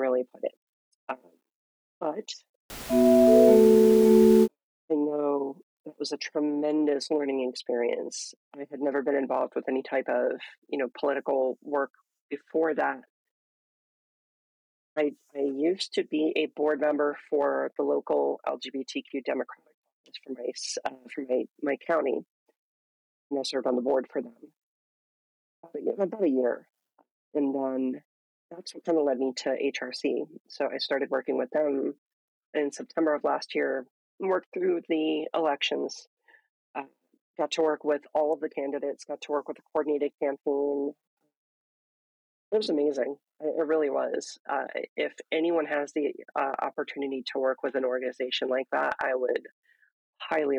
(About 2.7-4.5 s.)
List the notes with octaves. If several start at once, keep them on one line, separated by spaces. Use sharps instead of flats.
B3 F#4 E5
E5
E5
A4
B4
A3 F#4 A4
A3 F#4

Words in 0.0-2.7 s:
really put it. Um, but